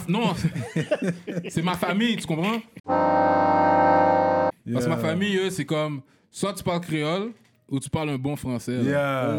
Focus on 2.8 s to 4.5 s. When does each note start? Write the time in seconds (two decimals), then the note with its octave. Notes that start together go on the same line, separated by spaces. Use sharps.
2.87 G2 F3 C4 D#4